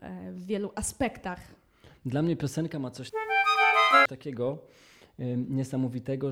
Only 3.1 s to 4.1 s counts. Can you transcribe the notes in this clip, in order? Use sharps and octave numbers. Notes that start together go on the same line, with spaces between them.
A4
G5
D#6
A4 F#5 G5
E5 C6 D#6
C#4 F5 E6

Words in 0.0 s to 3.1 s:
e, w wielu aspektach. Dla mnie piosenka ma coś